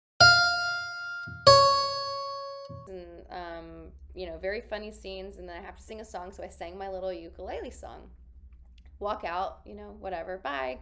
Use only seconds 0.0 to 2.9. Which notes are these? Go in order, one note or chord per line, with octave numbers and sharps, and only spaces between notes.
F5
C#5